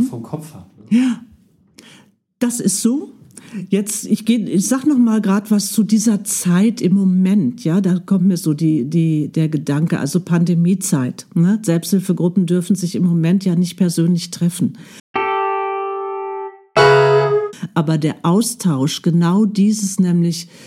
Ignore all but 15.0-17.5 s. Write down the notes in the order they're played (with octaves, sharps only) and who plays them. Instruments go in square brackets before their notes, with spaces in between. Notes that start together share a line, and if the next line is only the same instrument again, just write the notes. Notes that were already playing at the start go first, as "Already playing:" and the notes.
[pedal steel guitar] G4 A4
[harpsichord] C#3 F#4 B4 [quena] G#4 [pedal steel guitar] E5 A#5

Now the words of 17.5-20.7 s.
Aber der Austausch, genau dieses nämlich